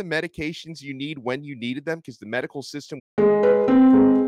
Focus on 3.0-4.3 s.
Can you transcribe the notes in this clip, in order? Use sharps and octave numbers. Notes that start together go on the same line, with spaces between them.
G#3
B4
C4
G#3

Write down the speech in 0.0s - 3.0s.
the medications you need when you needed them because the medical system